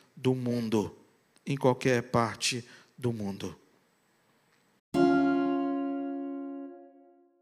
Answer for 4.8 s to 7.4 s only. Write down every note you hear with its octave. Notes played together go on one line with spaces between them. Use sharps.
C#4 F4